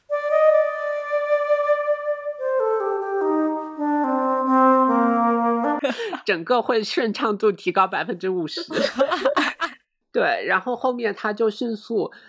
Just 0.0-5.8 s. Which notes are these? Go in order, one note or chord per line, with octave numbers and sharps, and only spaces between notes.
D5
D#5
D5
C5
A4
G4
G4
D#4
D4
C4
C4
A#3
D4